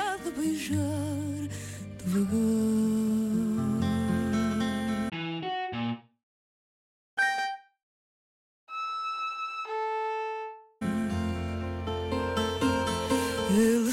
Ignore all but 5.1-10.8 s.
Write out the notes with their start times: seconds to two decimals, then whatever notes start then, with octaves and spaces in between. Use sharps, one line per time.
5.13 E3
5.43 F#4
5.73 A#2
7.19 G5 G6 A#6
8.71 E6
9.67 A4